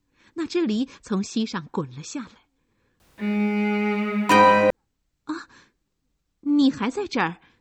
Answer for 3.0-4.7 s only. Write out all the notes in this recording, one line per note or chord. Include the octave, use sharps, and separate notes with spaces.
G#3
G#2 D#5 G5 B5